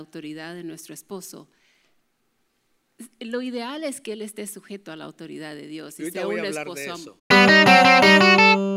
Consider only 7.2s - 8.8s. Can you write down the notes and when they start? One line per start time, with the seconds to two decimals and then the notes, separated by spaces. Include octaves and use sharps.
7.31 G3 B3
7.49 D#4
7.67 F#3 C4
7.85 C4
8.02 G3 D#4
8.21 F#4
8.38 A4